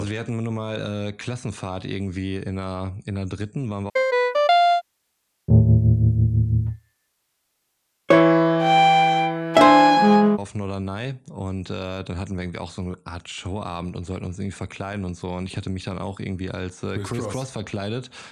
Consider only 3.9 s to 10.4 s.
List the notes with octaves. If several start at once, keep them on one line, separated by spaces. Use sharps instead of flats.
C5
B4
D5
F5
D#2 A2
E3 E4 C#5
G5
D4 C5 E5 G#5
G#3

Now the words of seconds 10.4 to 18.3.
auf Norderney und äh, dann hatten wir irgendwie auch so eine Art Showabend und sollten uns irgendwie verkleiden und so. Und ich hatte mich dann auch irgendwie als äh, Chris Chris, Cross. Cross. verkleidet.